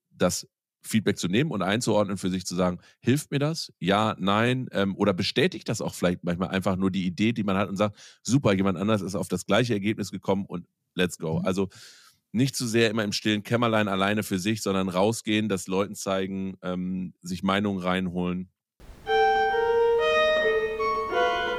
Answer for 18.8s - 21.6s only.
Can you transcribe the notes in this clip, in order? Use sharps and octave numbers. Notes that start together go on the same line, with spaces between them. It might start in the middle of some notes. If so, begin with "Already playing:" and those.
A4 G5
A#4
D#5
A4
A4 C#6
F4 B4